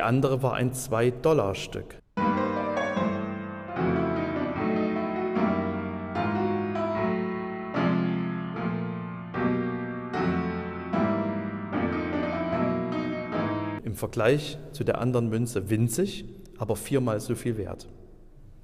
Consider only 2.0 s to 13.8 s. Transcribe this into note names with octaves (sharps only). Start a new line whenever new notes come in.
G2 D#3 G3 A#3 B4
C5
D5
C#5
G2 E3 A3 C5
F4
F2 C#3 E3 A3 F#4
E4
D#4
D4
A2 F#3 A3 D#4
D#4
E4
F#4
F#2 D#3 G3 A#3 E4
G#2 E3 G#3 F4
F#4
E4
A2 F#3 A3
C3 F3 G#3 D4
A#2 F3 A3
B2 F#3 A#3 G4
F2 D3 F#3 A3 F#4
G#2 E3 G3 A#3 E4
F2 D3 F3 A#3 D4
D#4
D4
D#4
E4
B2 F#3 A#3 E4
D#4
D#4
G#2 E3 G#3 D#4